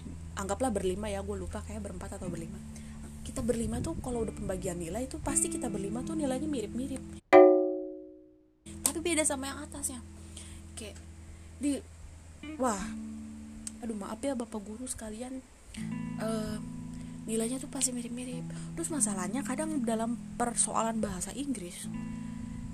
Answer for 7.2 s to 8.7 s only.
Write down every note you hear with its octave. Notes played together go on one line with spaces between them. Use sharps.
D#4 F#4 C#5 E5 F#5 G5